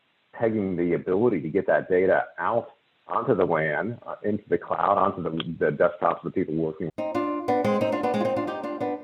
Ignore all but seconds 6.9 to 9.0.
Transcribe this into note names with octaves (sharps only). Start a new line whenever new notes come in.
C4 D#4
D4 F4
B3 D4
G#3 C4
C4 D#4
D4 F4
B3 D4
G#3 C4
F4
C4 D#4
D4 F4
D#4 G4
D4 F4
B3 D4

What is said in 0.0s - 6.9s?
pegging the ability to get that data out onto the WAN, uh, into the cloud, onto the, the desktops of the people working